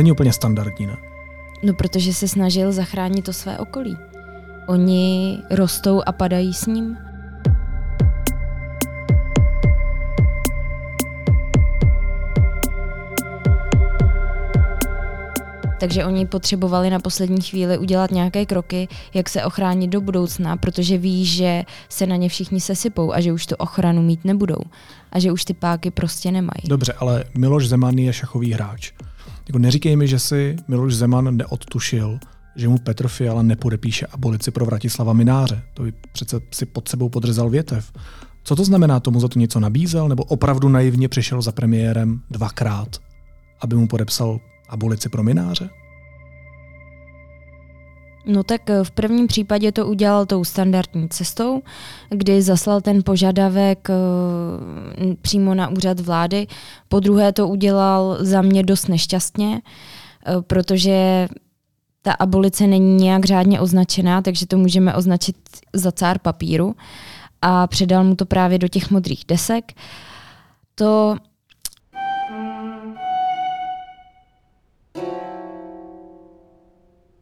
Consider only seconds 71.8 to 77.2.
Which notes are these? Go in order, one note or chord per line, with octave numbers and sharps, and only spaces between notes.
G5
A3
F#5
F3 F#3 E4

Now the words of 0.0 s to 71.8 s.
není úplně standardní, ne? No, protože se snažil zachránit to své okolí. Oni rostou a padají s ním. Takže oni potřebovali na poslední chvíli udělat nějaké kroky, jak se ochránit do budoucna, protože ví, že se na ně všichni sesypou a že už tu ochranu mít nebudou. A že už ty páky prostě nemají. Dobře, ale Miloš Zeman je šachový hráč. Jako neříkej mi, že si Miloš Zeman neodtušil, že mu Petr Fiala nepodepíše abolici pro Vratislava Mináře. To by přece si pod sebou podřezal větev. Co to znamená? Tomu za to něco nabízel? Nebo opravdu naivně přišel za premiérem dvakrát, aby mu podepsal abolici pro mináře? No tak eh, v prvním případě to udělal tou standardní cestou, kdy zaslal ten požadavek eh, přímo na úřad vlády. Po druhé to udělal za mě dost nešťastně, eh, protože ta abolice není nějak řádně označená, takže to můžeme označit za cár papíru a předal mu to právě do těch modrých desek. To